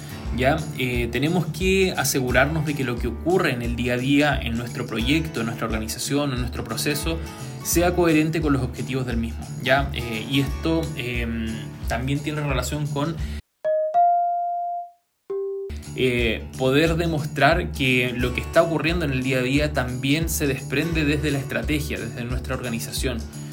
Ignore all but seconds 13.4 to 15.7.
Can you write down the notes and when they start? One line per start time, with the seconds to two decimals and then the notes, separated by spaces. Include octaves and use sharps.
13.65 D#5
13.94 F5
15.30 G4